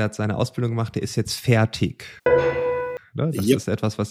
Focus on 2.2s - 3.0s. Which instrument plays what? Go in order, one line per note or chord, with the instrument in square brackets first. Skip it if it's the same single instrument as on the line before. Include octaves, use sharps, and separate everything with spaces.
[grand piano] B4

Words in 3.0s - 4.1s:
Ne? Das yep. ist etwas, was